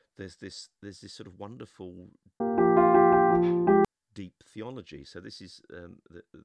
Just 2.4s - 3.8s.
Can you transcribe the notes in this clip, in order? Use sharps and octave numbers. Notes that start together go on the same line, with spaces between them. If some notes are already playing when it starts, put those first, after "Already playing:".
Already playing: A#3 F4 G4
F3 G4
F4
F3 G4
G4
F3
G#3 G4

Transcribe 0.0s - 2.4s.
There's this there's this sort of wonderful